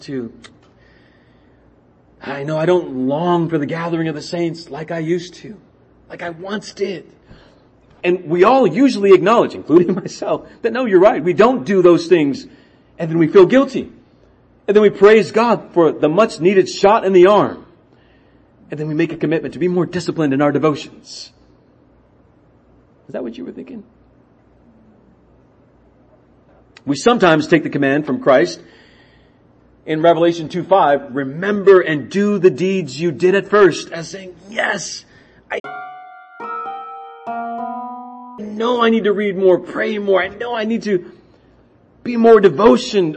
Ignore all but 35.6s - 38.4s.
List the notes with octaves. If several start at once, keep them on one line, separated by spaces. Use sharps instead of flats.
F5 F#5 C#6 D6
A#4 D#6 E6
G5
A#3
B3